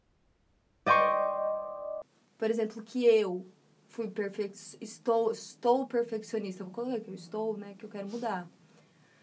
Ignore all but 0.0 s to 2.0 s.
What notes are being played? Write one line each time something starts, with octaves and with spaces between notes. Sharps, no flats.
D5 D#5 G5 C6 C#6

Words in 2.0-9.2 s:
Por exemplo, que eu fui perfec... estou, estou perfeccionista. Vou colocar que eu estou, né? Que eu quero mudar.